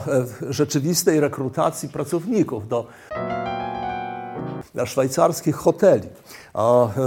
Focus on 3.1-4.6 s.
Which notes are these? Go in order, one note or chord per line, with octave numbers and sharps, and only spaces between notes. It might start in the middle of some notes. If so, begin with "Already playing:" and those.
D#5
A#2 F#3 B3 E5
F5
G5
G#5
G5
F#5
G5
C3 D#3 F#3